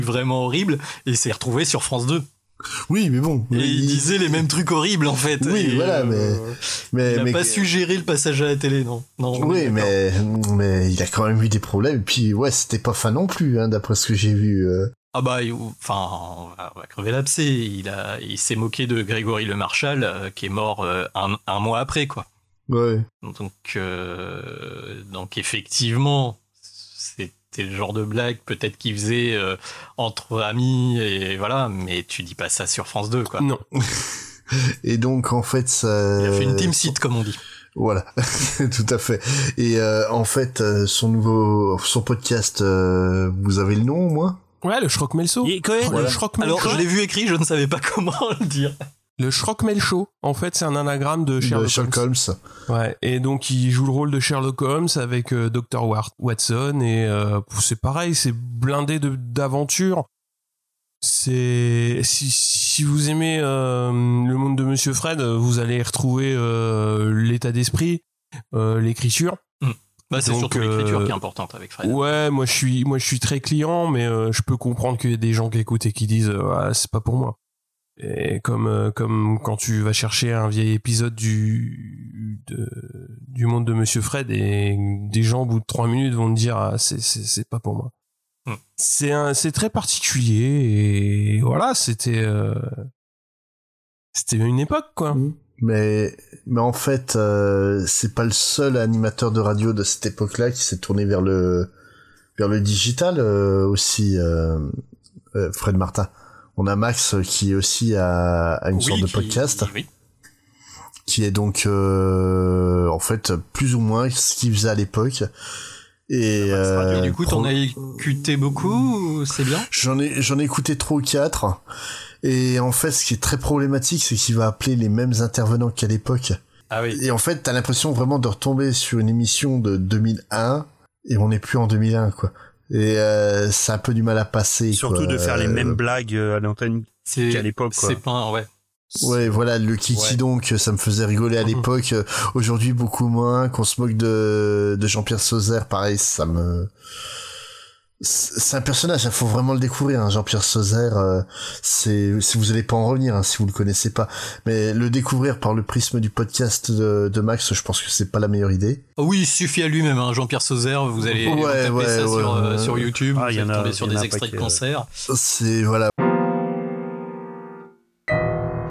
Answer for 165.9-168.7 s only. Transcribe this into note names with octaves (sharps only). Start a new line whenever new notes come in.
D#3 F3 G3 A#3 B3 F4
D#1 A1 D#5 B6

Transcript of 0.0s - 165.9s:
vraiment horribles et il s'est retrouvé sur France 2. Oui, mais bon. Et il disait les mêmes trucs horribles en fait. Oui, Et, voilà, euh, mais il a mais pas su gérer le passage à la télé, non. Non. Oui, mais mais il a quand même eu des problèmes. Et puis ouais, c'était pas fin non plus, hein, d'après ce que j'ai vu. euh. Ah bah, il- enfin, on va, crever l'abcès. Il a, il s'est moqué de Grégory Le Marchal, euh, qui est mort un, un mois après, quoi. Ouais. Donc, donc effectivement, c'était le genre de blague peut-être qu'il faisait euh, entre amis et voilà, mais tu dis pas ça sur France 2 quoi. Non. Et donc en fait ça. Il a fait une team site comme on dit. Voilà, tout à fait. Et euh, en fait, euh, son nouveau, son podcast, euh, vous avez le nom au moins Ouais, le Schrock Melso. Et quand même, Le Schrock alors je l'ai vu écrit, je ne savais pas comment le dire. Le Schrockmel Show, en fait, c'est un anagramme de Sherlock, Sherlock Holmes. Ouais, et donc il joue le rôle de Sherlock Holmes avec euh, Dr. Watson et euh, c'est pareil, c'est blindé de d'aventures. C'est si, si vous aimez euh, le monde de Monsieur Fred, vous allez retrouver euh, l'état d'esprit, euh, l'écriture. Bah, c'est surtout l'écriture qui est importante avec Fred. Ouais, moi je suis moi je suis très client, mais euh, je peux comprendre qu'il y a des gens qui écoutent et qui disent euh, Ah, c'est pas pour moi. Et comme euh, comme quand tu vas chercher un vieil épisode du de, du monde de Monsieur Fred et des gens au bout de trois minutes vont te dire ah, c'est c'est c'est pas pour moi. Hmm. C'est un c'est très particulier et voilà c'était euh, c'était une époque quoi. Mais mais en fait, euh, c'est pas le seul animateur de radio de cette époque-là qui s'est tourné vers le vers le digital euh, aussi. euh, euh, Fred Martin. On a Max qui aussi a, une Oui, sorte de qui- podcast. oui. qui est donc euh, en fait plus ou moins ce qu'il faisait à l'époque. Et, euh, du coup, t'en pro- as écouté beaucoup, ou c'est bien? J'en ai j'en ai écouté trois ou quatre. Et en fait, ce qui est très problématique, c'est qu'il va appeler les mêmes intervenants qu'à l'époque. Ah oui. Et en fait, t'as l'impression vraiment de retomber sur une émission de 2001 et on n'est plus en 2001 quoi. Et euh, c'est un peu du mal à passer. Surtout quoi. de faire les Euh, mêmes blagues euh, à l'antenne C'est qu'à l'époque. C'est pas ouais. Ouais, voilà, le kiki Ouais. donc, ça me faisait rigoler à Mhm. l'époque. Aujourd'hui, beaucoup moins. Qu'on se moque de, de Jean-Pierre Sauzère, pareil, ça me... C'est c'est un personnage, il faut vraiment le découvrir. Hein. Jean-Pierre Sauzère, euh, c'est si vous allez pas en revenir hein, si vous le connaissez pas, mais le découvrir par le prisme du podcast de, de Max, je pense que c'est pas la meilleure idée. Oh oui, il suffit à lui-même, hein, Jean-Pierre Sauzère, vous allez Ouais, vous taper ouais, ça ouais, sur, euh, sur YouTube, Ah, vous il y allez tomber sur y des extraits de paquet, concerts. C'est voilà,